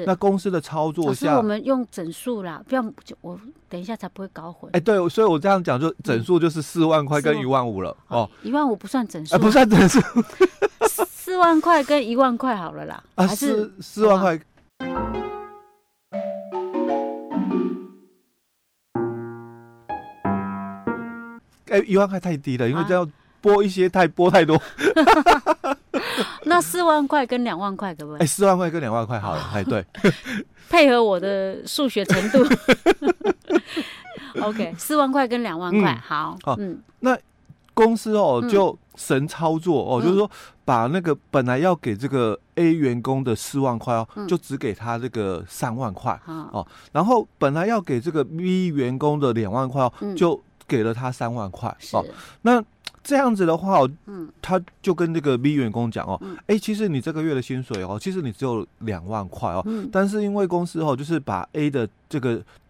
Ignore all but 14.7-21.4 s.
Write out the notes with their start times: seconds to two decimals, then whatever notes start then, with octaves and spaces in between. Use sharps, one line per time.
14.80 F3 C4 C5
14.95 A#1 A2 C#3 A#5 E6
15.14 F#4 G#4
16.12 G3 G#3 D5 E5
16.52 F#4 G5 A5
16.73 B3 D#4 F4 C#5 A#5
16.87 A4 C#5 F5 G#5
17.31 F#3 G3 A#3 B3 C#4 D4
17.51 B3 C#4 F4 F#4 G#4
18.95 A#2
19.89 G#5
20.25 G2
20.87 A#3